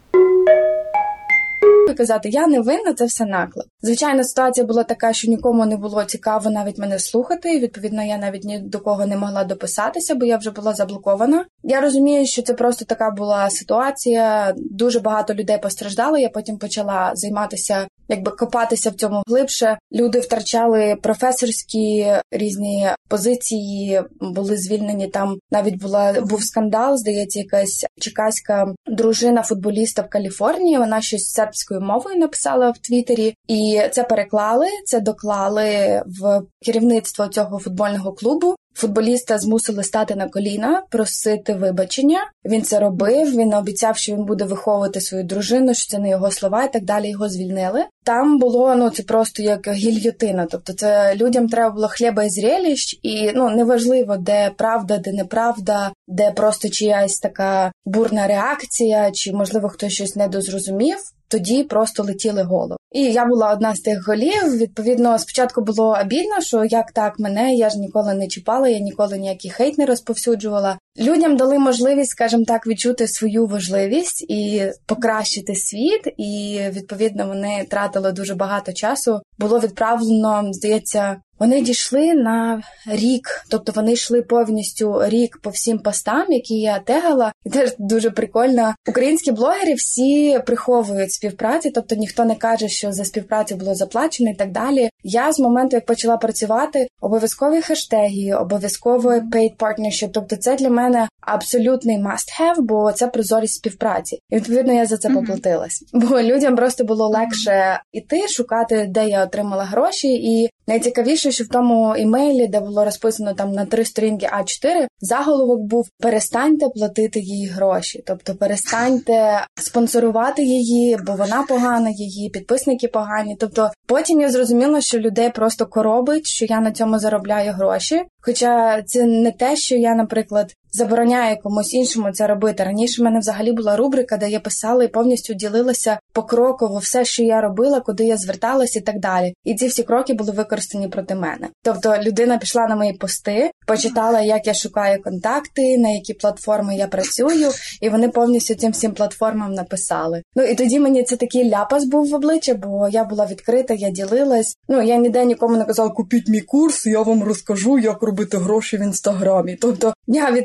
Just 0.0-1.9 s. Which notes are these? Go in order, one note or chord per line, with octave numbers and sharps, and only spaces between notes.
F#4
D#5
G#5
C7
G#4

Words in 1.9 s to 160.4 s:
і казати, я не винна, це все наклеп. Звичайно, ситуація була така, що нікому не було цікаво навіть мене слухати. Відповідно, я навіть ні до кого не могла дописатися, бо я вже була заблокована. Я розумію, що це просто така була ситуація. Дуже багато людей постраждало. Я потім почала займатися, якби копатися в цьому глибше. Люди втрачали професорські різні позиції, були звільнені. Там навіть була був скандал. Здається, якась чекаська дружина футболіста в Каліфорнії. Вона щось сербською мовою написала в Твіттері, і це переклали, це доклали в керівництво цього футбольного клубу. muito Футболіста змусили стати на коліна, просити вибачення. Він це робив. Він обіцяв, що він буде виховувати свою дружину, що це не його слова, і так далі. Його звільнили. Там було ну це просто як гільйотина. Тобто, це людям треба було хліба і зрелищ, і ну неважливо, де правда, де неправда, де просто чиясь така бурна реакція, чи можливо хтось щось недозрозумів тоді просто летіли голови. І я була одна з тих голів. Відповідно, спочатку було обідно, що як так мене, я ж ніколи не чіпала, я ніколи ніякий хейт не розповсюджувала. Людям дали можливість, скажімо так, відчути свою важливість і покращити світ. І відповідно вони тратили дуже багато часу. Було відправлено, здається, вони дійшли на рік, тобто вони йшли повністю рік по всім постам, які я тегала. І теж дуже прикольно. Українські блогери всі приховують співпраці, тобто ніхто не каже, що за співпрацю було заплачено і так далі. Я з моменту, як почала працювати, обов'язкові хештеги, обов'язково paid partnership, Тобто, це для мене абсолютний must-have, бо це прозорість співпраці. І відповідно я за це поплатилась. Бо людям просто було легше іти, шукати, де я отримала гроші, і найцікавіше, що в тому імейлі, де було розписано там на три сторінки А 4 заголовок був перестаньте платити їй гроші, тобто перестаньте спонсорувати її, бо вона погана, її підписники погані. Тобто, потім я зрозуміла, що людей просто коробить, що я на цьому заробляю гроші. Хоча це не те, що я, наприклад, забороняю комусь іншому це робити. Раніше в мене взагалі була рубрика, де я писала і повністю ділилася покроково все, що я робила, куди я зверталася і так далі. І ці всі кроки були використані проти мене. Тобто людина пішла на мої пости, почитала, як я шукаю контакти, на які платформи я працюю, і вони повністю цим всім платформам написали. Ну і тоді мені це такий ляпас був в обличчя, бо я була відкрита, я ділилась. Ну я ніде нікому не казала, купіть мій курс, я вам розкажу, як робити гроші в інстаграмі. Тобто я